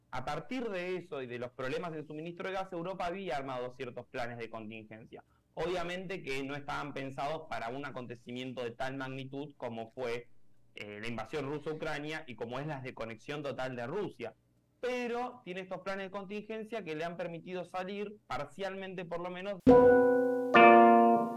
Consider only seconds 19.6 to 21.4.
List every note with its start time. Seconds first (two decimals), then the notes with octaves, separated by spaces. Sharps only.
19.67 C4 B4 F#5
20.54 A#3 F4 D5